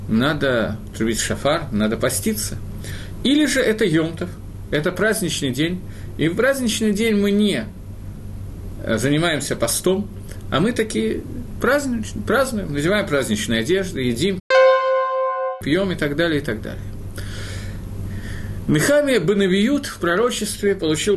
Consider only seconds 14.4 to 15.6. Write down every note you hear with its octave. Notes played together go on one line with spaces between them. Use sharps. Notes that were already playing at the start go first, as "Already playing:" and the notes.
C5 F#5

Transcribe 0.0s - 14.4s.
надо трубить шафар, надо поститься. Или же это Йомтов, это праздничный день, и в праздничный день мы не э, занимаемся постом, а мы такие празднуем, празднуем, надеваем праздничные одежды, едим,